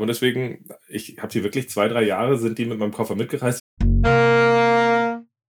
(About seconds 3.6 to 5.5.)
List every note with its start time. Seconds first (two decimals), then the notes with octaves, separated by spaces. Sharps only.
3.81 F#1
4.05 C3 A#3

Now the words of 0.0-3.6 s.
Und deswegen, ich habe die wirklich zwei, drei Jahre, sind die mit meinem Koffer mitgereist.